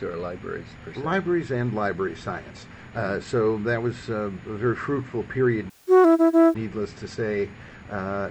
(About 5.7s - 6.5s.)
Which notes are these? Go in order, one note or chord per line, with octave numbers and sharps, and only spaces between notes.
F#4
E4
E4
E4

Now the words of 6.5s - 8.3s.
needless to say. Uh,